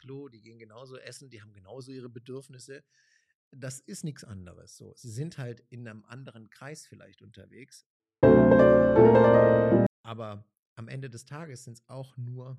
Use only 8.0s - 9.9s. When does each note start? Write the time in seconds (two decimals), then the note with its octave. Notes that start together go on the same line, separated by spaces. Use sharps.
8.23 D2 C3 F#3 A3 C5
8.51 C5
8.59 D5
8.96 A#2 A3 C4 A4
9.05 A#4
9.15 C5
9.24 D5
9.34 D#5
9.70 A#2 G3 C4